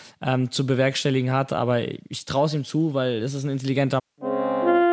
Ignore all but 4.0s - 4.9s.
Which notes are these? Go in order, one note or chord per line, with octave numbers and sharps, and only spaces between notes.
C#3 G#3 C4
F4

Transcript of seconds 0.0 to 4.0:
ähm, zu bewerkstelligen hat, aber ich traue es ihm zu, weil es ist ein intelligenter